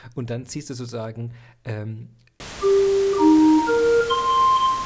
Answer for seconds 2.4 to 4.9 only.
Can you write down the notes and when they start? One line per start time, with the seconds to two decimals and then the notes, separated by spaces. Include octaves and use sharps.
2.63 G4
3.19 D#4
3.68 A#4
4.10 C6